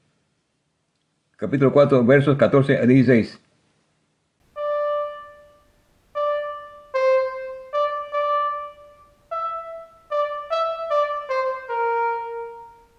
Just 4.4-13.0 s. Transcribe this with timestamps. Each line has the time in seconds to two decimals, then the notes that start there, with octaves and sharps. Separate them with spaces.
4.57 D5
6.15 D5
6.95 C5
7.73 D5
8.13 D5
9.32 E5
10.11 D5
10.51 E5
10.91 D5
11.30 C5
11.70 A#4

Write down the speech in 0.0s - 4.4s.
capítulo 4, versos 14 a 16.